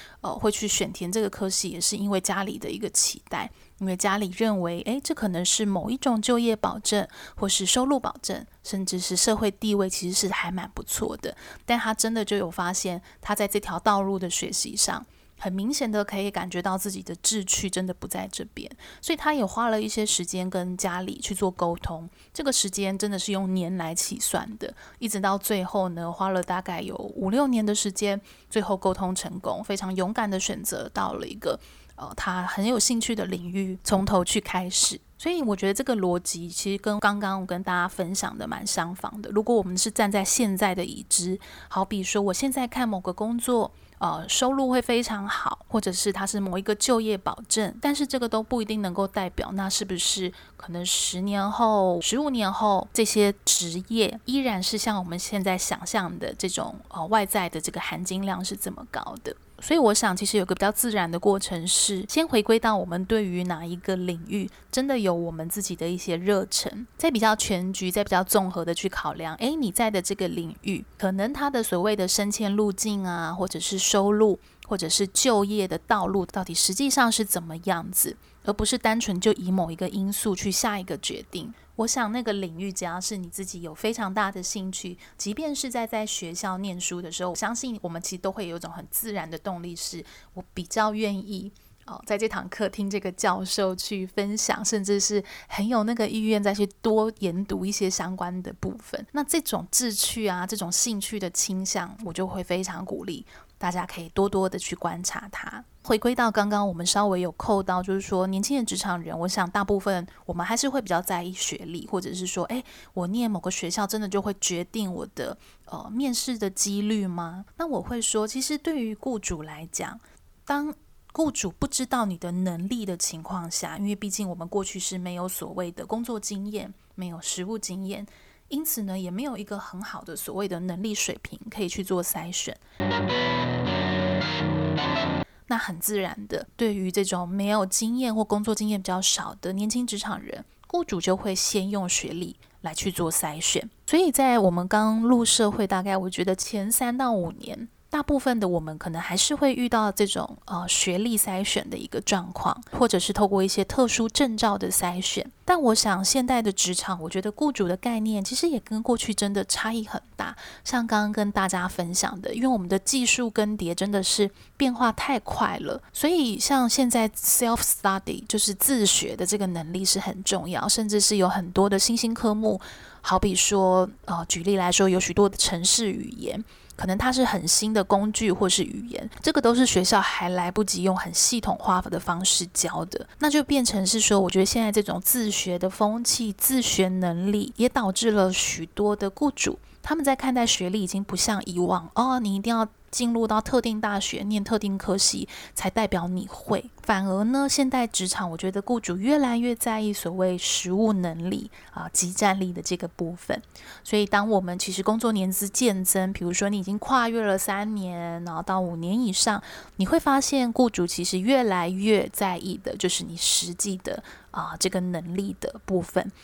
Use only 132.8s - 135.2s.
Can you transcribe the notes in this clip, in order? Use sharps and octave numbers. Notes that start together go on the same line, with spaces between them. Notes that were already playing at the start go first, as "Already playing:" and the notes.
Already playing: G2 F#3
A#4
E2 B2 F#3 B4
F#2 D3 F#3
F#2 D#3 F5
F2 D3 F#3 F#5
E5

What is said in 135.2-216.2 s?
那很自然的，对于这种没有经验或工作经验比较少的年轻职场人，雇主就会先用学历来去做筛选。所以在我们刚入社会，大概我觉得前三到五年。大部分的我们可能还是会遇到这种呃学历筛选的一个状况，或者是透过一些特殊证照的筛选。但我想现代的职场，我觉得雇主的概念其实也跟过去真的差异很大。像刚刚跟大家分享的，因为我们的技术更迭真的是变化太快了，所以像现在 self study 就是自学的这个能力是很重要，甚至是有很多的新兴科目，好比说呃举例来说，有许多的城市语言。可能它是很新的工具或是语言这个都是学校还来不及用很系统化的方式教的。那就变成是说我觉得现在这种自学的风气自学能力也导致了许多的雇主他们在看待学历已经不像以往哦你一定要进入到特定大学念特定科系才代表你会。反而呢现代职场我觉得雇主越来越在意所谓实务能力啊及战力的这个部分。所以当我们其实工作年资渐增比如说你已经跨越了三年然后到五年以上你会发现雇主其实越来越在意的就是你实际的啊这个能力的部分。